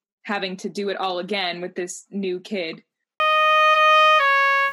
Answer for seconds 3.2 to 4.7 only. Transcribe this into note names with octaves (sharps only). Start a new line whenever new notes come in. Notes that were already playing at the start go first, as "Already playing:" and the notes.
Already playing: D#5
D#5
C#5